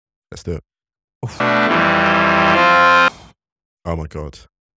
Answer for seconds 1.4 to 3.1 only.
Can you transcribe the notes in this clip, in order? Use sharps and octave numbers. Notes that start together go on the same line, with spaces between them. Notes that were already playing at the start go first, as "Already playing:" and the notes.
Already playing: B2 A3 D4
F2 E3 G3
F3 C4 F4